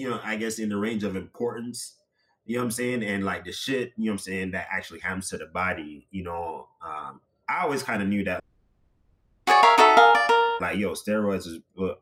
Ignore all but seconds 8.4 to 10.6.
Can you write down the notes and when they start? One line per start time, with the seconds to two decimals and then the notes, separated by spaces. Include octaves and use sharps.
9.47 F#4 G#4 C#5 D5
9.63 A#4 C#5 E5 F5
9.78 D#4 F#4 A4 E5
9.97 G#4 A#4 F5
10.15 D5
10.29 A#4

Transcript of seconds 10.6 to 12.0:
like yo steroids was,